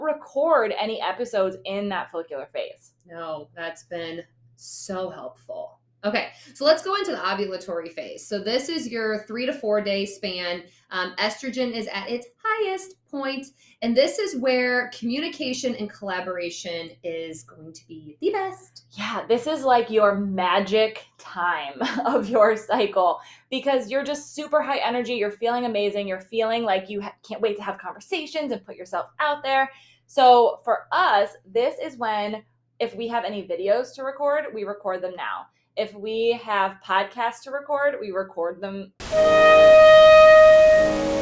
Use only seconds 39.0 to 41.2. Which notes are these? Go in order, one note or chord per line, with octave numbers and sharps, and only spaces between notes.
F#2 D#3 G#3 D#5
D#3 G#3 B3 D#4 C#5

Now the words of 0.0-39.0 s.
record any episodes in that follicular phase. No, that's been so helpful. Okay, so let's go into the ovulatory phase. So this is your three to four day span. Um, estrogen is at its highest point, and this is where communication and collaboration is going to be the best. Yeah, this is like your magic time of your cycle because you're just super high energy. You're feeling amazing. You're feeling like you ha- can't wait to have conversations and put yourself out there. So for us, this is when if we have any videos to record, we record them now if we have podcasts to record, we record them